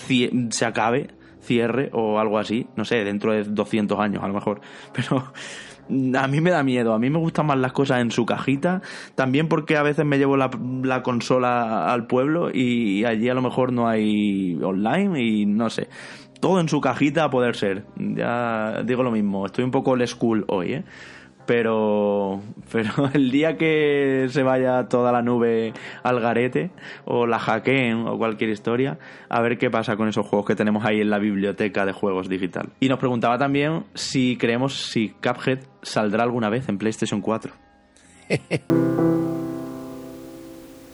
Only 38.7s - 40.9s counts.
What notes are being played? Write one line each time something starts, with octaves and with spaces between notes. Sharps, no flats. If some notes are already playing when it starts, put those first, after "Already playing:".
Already playing: C3 E3
E3